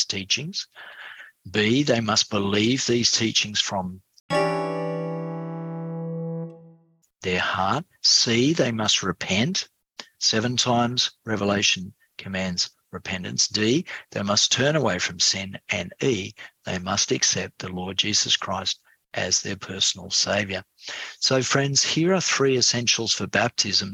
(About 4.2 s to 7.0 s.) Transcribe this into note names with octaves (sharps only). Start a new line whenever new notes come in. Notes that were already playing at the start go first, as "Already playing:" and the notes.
E3 C#4 D4 G4 D5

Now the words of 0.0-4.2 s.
teachings. B, they must believe these teachings from